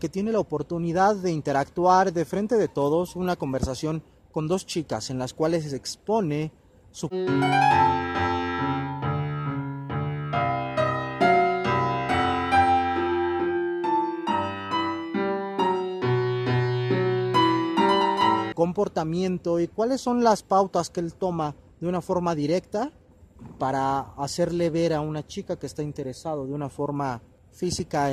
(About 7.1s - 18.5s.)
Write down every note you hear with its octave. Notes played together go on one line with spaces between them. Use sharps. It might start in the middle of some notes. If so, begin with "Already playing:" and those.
Already playing: F#3
C#3
F#5
G5
G#5
F2 A5
F2
C#3
D2
C#3
D2
C2 F5
C2 D#5
F#3 F5
C2
F2 F#5
F2 G5
F3
F3
E3 A5
G2 A#5
E3 B5
G3
F#3 A#5
B2
B2
F#3
E3 B5
G3 A#5
B5
A#5
B5
A2 A#5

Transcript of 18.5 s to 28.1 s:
comportamiento y cuáles son las pautas que él toma de una forma directa para hacerle ver a una chica que está interesado de una forma física